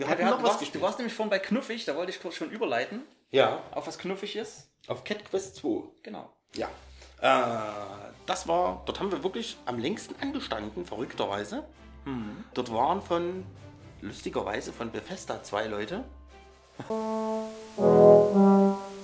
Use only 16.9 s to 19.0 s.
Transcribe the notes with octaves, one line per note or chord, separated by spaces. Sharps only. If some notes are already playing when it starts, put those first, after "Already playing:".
Already playing: A3
E2 B2 F#3 G#3
G3